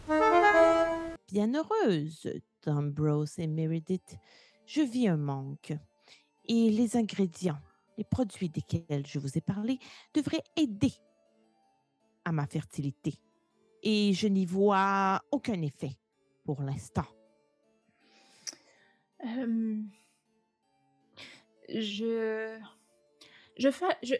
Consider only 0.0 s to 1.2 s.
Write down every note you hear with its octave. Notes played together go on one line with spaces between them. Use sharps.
D#4
A4
F4
G#4
E4